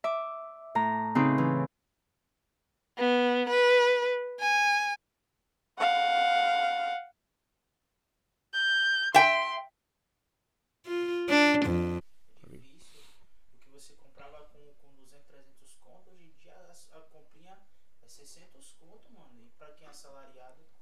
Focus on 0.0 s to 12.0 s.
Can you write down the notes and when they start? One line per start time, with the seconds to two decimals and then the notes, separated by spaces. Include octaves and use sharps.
0.04 E5 D6
0.75 A2 A#5
1.15 C#3 C4 D#4 B4
1.38 E3
2.98 B3
3.49 B4
4.40 G#5
5.78 F5 F#5
8.54 G6
9.14 E5 G5 C6
10.86 F4
11.29 D4
11.65 F2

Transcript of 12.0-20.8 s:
É difícil. você comprava com, com 200, 300 conto, hoje em dia a, a comprinha é 600 conto, mano. E pra quem é assalariado,